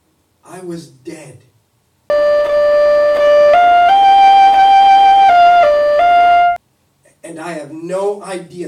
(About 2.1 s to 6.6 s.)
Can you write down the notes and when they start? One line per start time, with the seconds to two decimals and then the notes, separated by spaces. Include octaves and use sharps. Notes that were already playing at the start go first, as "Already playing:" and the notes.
Already playing: D5
2.49 D5
3.19 D5
3.53 F5
3.88 G5
4.58 G5
5.28 F5
5.63 D5
5.99 F5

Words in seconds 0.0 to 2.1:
I was dead,